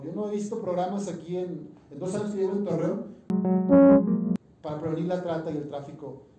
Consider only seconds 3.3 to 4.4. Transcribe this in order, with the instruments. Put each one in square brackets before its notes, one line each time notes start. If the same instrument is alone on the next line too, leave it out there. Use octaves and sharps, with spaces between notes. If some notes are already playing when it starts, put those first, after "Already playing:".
Already playing: [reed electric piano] F#3 G#3
F#3
[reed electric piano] F3 [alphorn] C#4
[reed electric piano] G#3
A#3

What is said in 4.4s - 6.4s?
para prevenir la trata y el tráfico